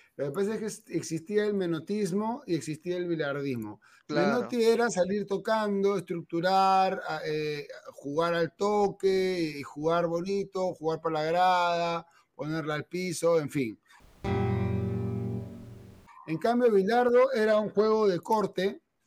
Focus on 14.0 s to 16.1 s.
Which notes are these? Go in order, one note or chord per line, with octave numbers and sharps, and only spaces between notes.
F#2 A#2 G3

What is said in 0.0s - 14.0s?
Lo que pasa es que existía el menotismo y existía el bilardismo. Claro. Menotti era salir tocando, estructurar, a- eh, jugar al toque, y jugar bonito, jugar por la grada, ponerla al piso, en fin.